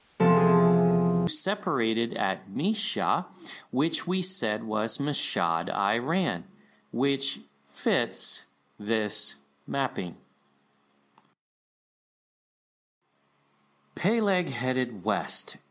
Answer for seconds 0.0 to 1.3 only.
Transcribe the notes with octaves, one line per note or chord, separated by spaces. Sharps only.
E2 C3 F3 A4
G#4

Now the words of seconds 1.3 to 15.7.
separated at Mesha, which we said was Mashhad, Iran, which fits this mapping. Peleg headed west,